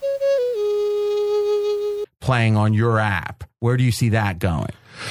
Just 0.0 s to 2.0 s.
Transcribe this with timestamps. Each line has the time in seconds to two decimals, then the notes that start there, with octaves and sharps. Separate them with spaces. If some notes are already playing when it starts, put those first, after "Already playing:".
0.02 C#5
0.20 C#5
0.38 B4
0.56 G#4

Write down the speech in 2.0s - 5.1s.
playing on your app? Where do you see that going?